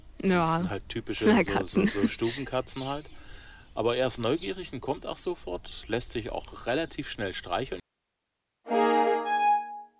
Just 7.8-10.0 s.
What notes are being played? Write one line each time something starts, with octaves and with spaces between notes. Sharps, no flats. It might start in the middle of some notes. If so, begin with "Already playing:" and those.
A#3 D#4 G#4
G#5